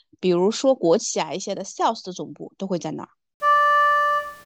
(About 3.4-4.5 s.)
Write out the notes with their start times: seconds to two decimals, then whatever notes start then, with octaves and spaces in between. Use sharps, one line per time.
3.42 D5